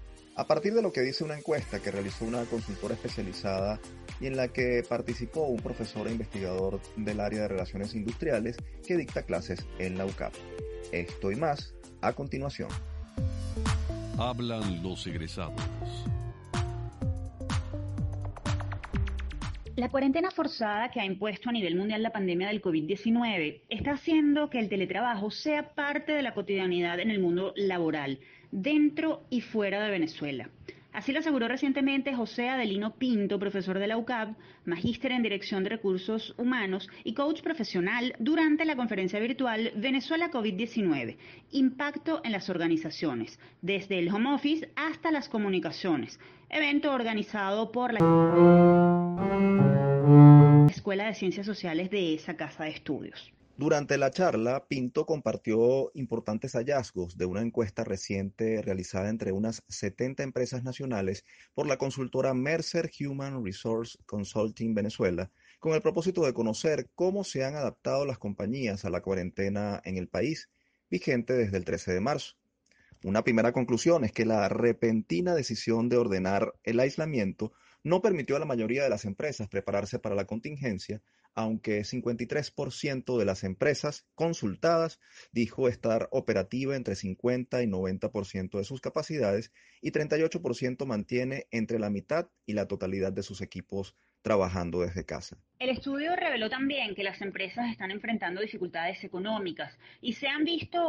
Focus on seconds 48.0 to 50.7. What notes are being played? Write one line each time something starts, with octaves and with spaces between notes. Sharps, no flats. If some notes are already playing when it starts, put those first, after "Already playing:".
Already playing: E3
F3
G3
C#3
D3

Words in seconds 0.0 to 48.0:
a partir de lo que dice una encuesta que realizó una consultora especializada y en la que participó un profesor e investigador del área de relaciones industriales que dicta clases en la UCAP. Esto y más a continuación. Hablan los egresados. La cuarentena forzada que ha impuesto a nivel mundial la pandemia del COVID-19 está haciendo que el teletrabajo sea parte de la cotidianidad en el mundo laboral, dentro y fuera de Venezuela. Así lo aseguró recientemente José Adelino Pinto, profesor de la UCAP, magíster en Dirección de Recursos Humanos y coach profesional durante la conferencia virtual Venezuela COVID-19, Impacto en las Organizaciones, desde el home office hasta las comunicaciones, evento organizado por la